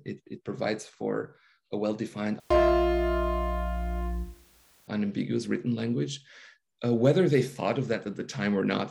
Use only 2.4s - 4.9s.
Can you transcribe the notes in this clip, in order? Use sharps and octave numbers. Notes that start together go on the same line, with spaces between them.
A#1 F4 D#5 E5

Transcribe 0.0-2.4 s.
It, it provides for a well-defined,